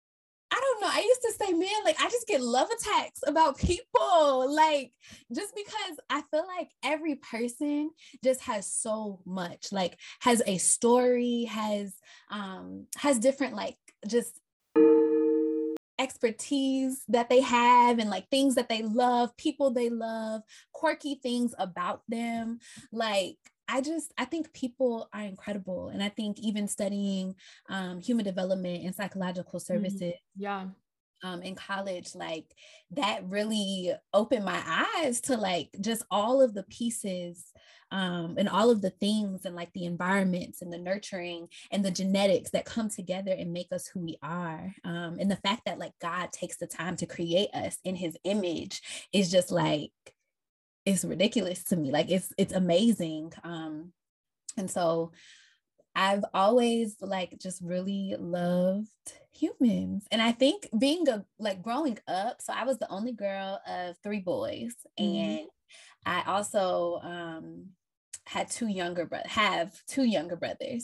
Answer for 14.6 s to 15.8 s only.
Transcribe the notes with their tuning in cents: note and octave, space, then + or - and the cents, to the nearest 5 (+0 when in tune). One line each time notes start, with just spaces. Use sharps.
D#4 +25 A#4 -35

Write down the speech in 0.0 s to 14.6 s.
I don't know. I used to say, man, like, I just get love attacks about people. Like, just because I feel like every person just has so much, like, has a story, has, um, has different, like, just